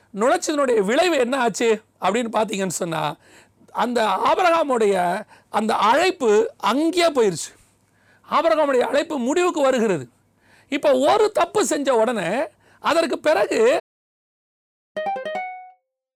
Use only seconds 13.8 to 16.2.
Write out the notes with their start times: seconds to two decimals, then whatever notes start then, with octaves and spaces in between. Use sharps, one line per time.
14.96 D#5
15.06 G5
15.16 C5
15.25 D#5
15.35 F#5